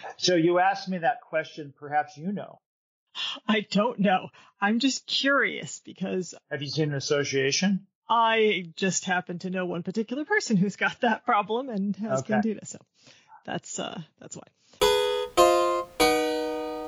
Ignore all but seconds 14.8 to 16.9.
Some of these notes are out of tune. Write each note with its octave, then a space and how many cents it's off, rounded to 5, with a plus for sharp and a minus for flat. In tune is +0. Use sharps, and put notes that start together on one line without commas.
G#4 +0 B4 +0 A5 +45
F4 +0 C5 +0 D#5 +10
D#4 -15 B4 -45 F#5 +25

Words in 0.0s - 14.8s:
So you asked me that question. Perhaps you know. I don't know. I'm just curious because. Have you seen an association? I just happen to know one particular person who's got that problem and has okay. candida. So that's uh, that's why.